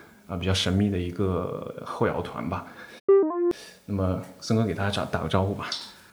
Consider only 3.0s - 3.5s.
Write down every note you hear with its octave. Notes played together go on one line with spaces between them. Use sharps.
G4
D#4
F4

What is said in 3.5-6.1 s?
那么森哥给大家打打个招呼吧。